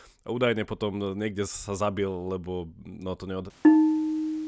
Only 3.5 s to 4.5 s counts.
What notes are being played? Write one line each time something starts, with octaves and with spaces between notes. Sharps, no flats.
D#4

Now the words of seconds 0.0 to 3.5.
a údajne potom niekde sa zabil, lebo no to neod...